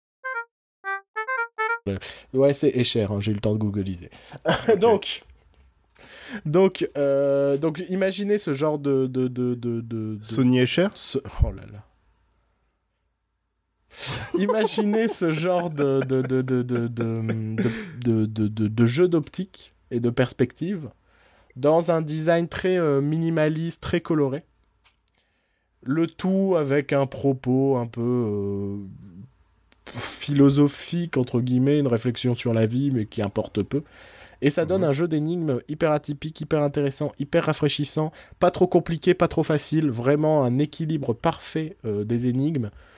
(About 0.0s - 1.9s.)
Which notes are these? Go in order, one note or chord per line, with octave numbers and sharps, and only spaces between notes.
C5
A#4
G4
A4
C5
A#4
A4
A#4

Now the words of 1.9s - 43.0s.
le... Ouais, c'est Escher, j'ai eu le temps de googliser. Donc, donc, donc, imaginez ce genre de... de, de, de, Sony Escher. Oh là là. imaginez ce genre de, de, de, de, de jeu d'optique et de perspective dans un design très minimaliste, très coloré. Le tout avec un propos un peu euh, philosophique, entre guillemets, une réflexion sur la vie, mais qui importe peu. Et ça donne Mhm. un jeu d'énigmes hyper atypique, hyper intéressant, hyper rafraîchissant, pas trop compliqué, pas trop facile, vraiment un équilibre parfait euh, des énigmes.